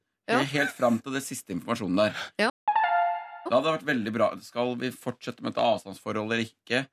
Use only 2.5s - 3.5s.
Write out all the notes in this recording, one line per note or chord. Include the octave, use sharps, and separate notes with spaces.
G#5
A5
F5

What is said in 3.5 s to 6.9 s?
Da hadde det vært veldig bra. Skal vi fortsette med et avstandsforhold eller ikke?